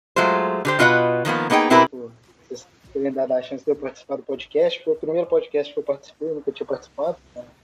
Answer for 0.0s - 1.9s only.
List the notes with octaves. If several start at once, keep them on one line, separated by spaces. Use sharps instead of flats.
F#3 G#3 A3 F4 C5
D3 G4 C5
B2 F4 B4 D#5 E5 F#5
D#3 F3 A#3 B3
A#3 B3 D#4 G#4 G5
B2 C4 E4 G4 A#4 B4